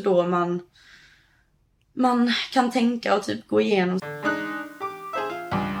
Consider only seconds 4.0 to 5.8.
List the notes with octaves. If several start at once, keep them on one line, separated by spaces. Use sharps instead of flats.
D3
G#3 D4 D#4 F#6
G4 D6
G#4 C5 E5
F4
C#2 G2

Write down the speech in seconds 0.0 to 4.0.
då man man kan tänka och typ gå igenom